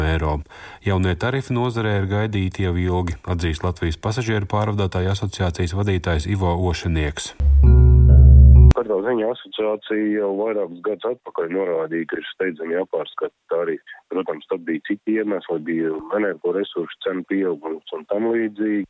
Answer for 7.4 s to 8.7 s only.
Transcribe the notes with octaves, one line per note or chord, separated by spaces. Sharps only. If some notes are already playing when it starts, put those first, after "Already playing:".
Already playing: C#2
B2 G#3
C#2
B2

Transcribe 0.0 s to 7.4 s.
eiro. Jaunie tarifi nozarē ir gaidīti jau ilgi, atzīst Latvijas pasažieru pārvadātāju asociācijas vadītājs Ivo Ošanieks.